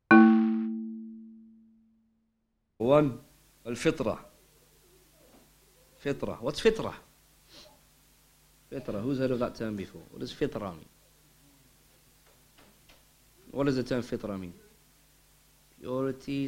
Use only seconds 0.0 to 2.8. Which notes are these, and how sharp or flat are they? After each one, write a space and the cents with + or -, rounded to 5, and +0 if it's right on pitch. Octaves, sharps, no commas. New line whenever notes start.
A3 +30 E4 +0